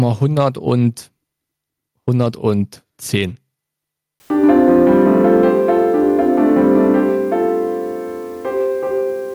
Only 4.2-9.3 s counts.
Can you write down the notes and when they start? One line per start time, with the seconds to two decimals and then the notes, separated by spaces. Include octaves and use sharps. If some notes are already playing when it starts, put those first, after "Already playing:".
4.30 D4 G4
4.44 D4
4.49 C4 F4
4.68 F3
4.87 G3
5.05 F3 A3
5.24 F4 A4
5.43 G4 C5
5.68 F4 A4
5.94 D4 G4
6.19 C4 F4
6.37 A3 D4
6.56 G3 C4
6.75 A3 D4
6.94 G4 C5
7.32 F4 A4
8.45 G4 C5
8.83 G4 C5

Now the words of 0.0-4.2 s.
mal 100 und 110.